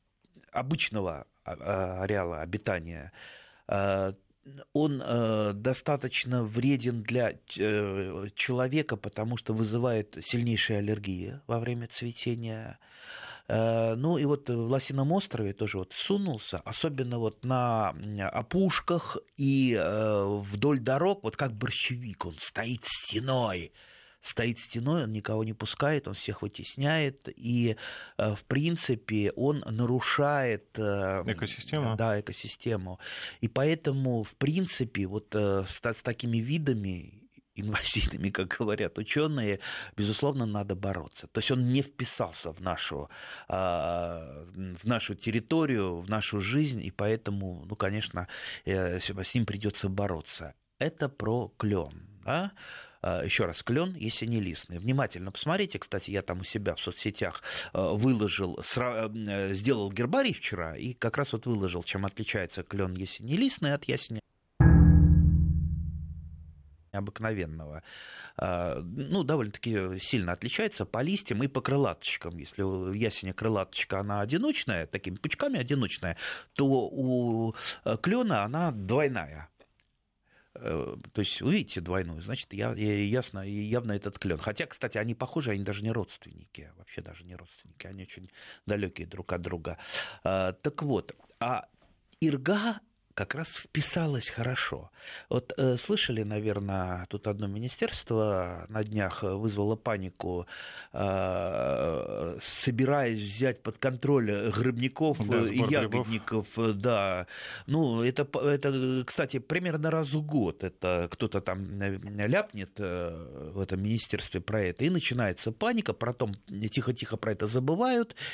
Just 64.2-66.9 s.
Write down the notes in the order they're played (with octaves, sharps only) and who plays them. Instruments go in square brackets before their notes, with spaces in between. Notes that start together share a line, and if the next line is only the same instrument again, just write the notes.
[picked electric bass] E1 C#2 D3 E3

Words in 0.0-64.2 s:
обычного а, а, ареала обитания, а, он достаточно вреден для э, человека, потому что вызывает сильнейшие аллергии во время цветения. Ну и вот в Лосином острове тоже вот сунулся, особенно вот на опушках и э, вдоль дорог, вот как борщевик, он стоит стеной стоит стеной, он никого не пускает, он всех вытесняет, и, э, в принципе, он нарушает... Э, экосистему. Да, экосистему. И поэтому, в принципе, вот э, с, с такими видами инвазивными, как говорят ученые, безусловно, надо бороться. То есть он не вписался в нашу, в нашу территорию, в нашу жизнь, и поэтому, ну, конечно, с ним придется бороться. Это про клен. Да? Э, еще раз, клен ясенелистный. Внимательно посмотрите, кстати, я там у себя в соцсетях выложил, сделал гербарий вчера, и как раз вот выложил, чем отличается клен ясенелистный от ясени